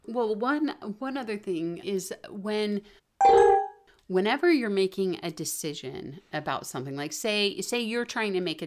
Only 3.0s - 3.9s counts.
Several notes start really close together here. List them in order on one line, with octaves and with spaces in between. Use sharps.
G5 A#4 G#4 G4 G#5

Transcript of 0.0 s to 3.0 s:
Well, one one other thing is when